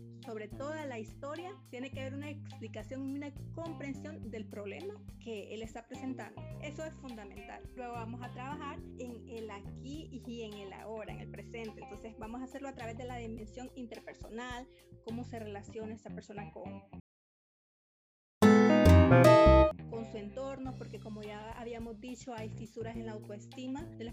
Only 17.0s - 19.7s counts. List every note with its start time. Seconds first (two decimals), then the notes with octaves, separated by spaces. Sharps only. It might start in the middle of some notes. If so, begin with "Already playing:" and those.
18.42 A#2 G#3 B3 A4
18.69 D#4
18.85 F2 C3 E3
19.11 B2 F3
19.24 E4 A4 D#5
19.46 C2